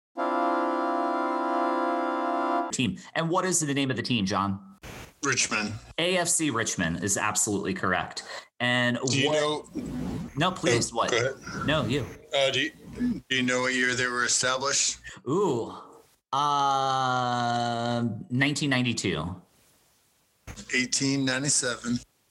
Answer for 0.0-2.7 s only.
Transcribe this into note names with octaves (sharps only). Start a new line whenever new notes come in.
C4 D4 E4 F4 F5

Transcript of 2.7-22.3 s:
team. And what is the name of the team, John? Richmond. AFC Richmond is absolutely correct. And do you what, know? No, please. Oh, what? No, you. Uh, do you do you know what year they were established? Ooh, uh, 1992. 1897.